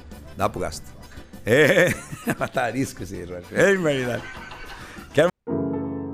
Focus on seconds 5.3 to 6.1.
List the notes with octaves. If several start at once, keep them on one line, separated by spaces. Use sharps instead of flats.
F#2 C#3 E3 A3 A#4
A4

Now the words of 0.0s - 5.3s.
Dá pro gasto. É, matarisco esse Roger. É. Quero